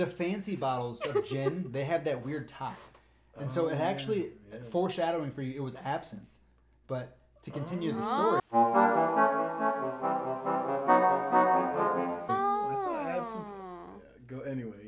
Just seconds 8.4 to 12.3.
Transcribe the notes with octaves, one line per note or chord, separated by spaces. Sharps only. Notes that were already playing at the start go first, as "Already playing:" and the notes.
A#2
G3 A#3 D4
E3
A3 C#4
E3
A3 C#4
C3
E3 G3 C4
C3
E3 G3 C4
C#3
F#3 B3 D#4 F#4
C#3
F#3 B3 D#4 F#4
F2
D3 F3 G#3
F2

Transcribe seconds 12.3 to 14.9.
Oh. I thought absinthe- Oh. Yeah, Go anyway.